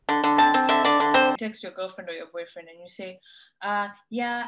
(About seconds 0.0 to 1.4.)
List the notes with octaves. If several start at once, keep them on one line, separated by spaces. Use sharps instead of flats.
D3
D3
C4 A5
C4
D3 E5
D3 D5
D3
C4 C5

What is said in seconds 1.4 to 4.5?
text your girlfriend or your boyfriend and you say, "Uh, yeah,